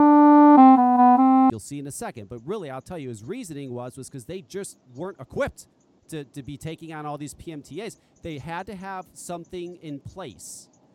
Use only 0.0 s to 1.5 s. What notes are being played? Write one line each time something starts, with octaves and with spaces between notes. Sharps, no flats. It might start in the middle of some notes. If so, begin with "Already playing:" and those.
Already playing: D4
C4
B3
B3
C4